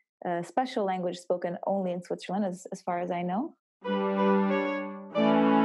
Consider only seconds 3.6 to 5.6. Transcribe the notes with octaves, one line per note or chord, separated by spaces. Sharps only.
G3 D4 B4
B4
C#5
E3 A3 C#4 D5